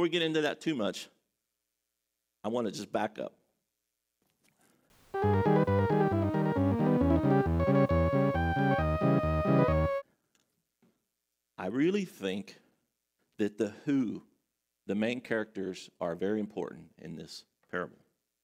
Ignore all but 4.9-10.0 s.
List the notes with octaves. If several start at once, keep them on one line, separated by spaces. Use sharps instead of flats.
G4
G2 G#4
A#4
D#3 G3 G#4
B4
G2 B4
A#4
D#3 G3 G#4
G4
G2 E4
D#4
D#3 G3 A#4
A#4
G2 C#4
A#3
D#3 G3
B3
E2 C#4
E4
D#4
C#3 G3
G4
E2
C#5
C#3 G3
C#5
E2 C#5
C#3 G3
E2 G5
C#3 G3
C#5
D#2 D#5
C#3 E3 G3
D#2
C#3 E3 G3
B4
D#2 C#5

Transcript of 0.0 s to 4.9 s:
we get into that too much, I want to just back up.